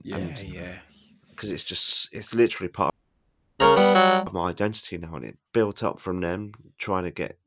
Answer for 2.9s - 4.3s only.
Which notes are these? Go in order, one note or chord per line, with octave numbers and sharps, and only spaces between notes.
C#3 A#4 C#5 A#5
G3 B3
F#3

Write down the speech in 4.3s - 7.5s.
of my identity now and it built up from them trying to get